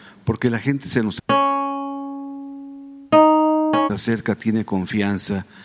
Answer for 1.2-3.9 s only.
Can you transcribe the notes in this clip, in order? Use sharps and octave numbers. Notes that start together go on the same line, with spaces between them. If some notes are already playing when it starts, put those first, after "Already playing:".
C#4
D#4
C#4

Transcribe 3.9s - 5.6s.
acerca, tiene confianza